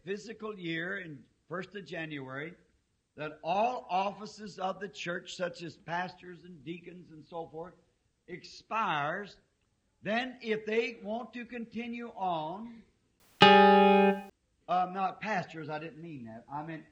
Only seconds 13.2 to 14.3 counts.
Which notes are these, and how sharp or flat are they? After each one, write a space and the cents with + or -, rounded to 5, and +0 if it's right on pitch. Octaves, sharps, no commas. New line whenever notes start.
G3 +0 G#4 +0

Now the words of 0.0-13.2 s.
physical year in 1st of January, that all offices of the church, such as pastors and deacons and so forth, expires. Then if they want to continue on,